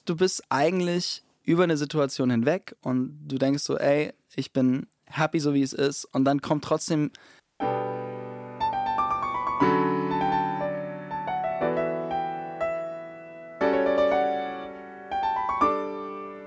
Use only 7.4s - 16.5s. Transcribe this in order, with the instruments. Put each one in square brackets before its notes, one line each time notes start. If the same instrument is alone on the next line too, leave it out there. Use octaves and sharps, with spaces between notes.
[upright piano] B2 G3 B3 D4 A4 [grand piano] G5
[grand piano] A5
G5
A5
D6
D6
C#6
B5
C#6
[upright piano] D3 F#3 C#4 F#4 A4 [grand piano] B5
[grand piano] A5
G5
A5
D5
A5
F#5
E5
[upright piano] E3 B3 F#4 A4 [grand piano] D5
[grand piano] E5
G5
E5
[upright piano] G3 C#4 F#4 A4 [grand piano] D5
[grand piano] C#5
D5
D5
F#5
G5
A5
B5
C#6
[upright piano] G3 D4 A4 [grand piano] D6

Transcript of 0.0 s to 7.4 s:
Du bist eigentlich über eine Situation hinweg und du denkst so, ey, ich bin happy so wie es ist und dann kommt trotzdem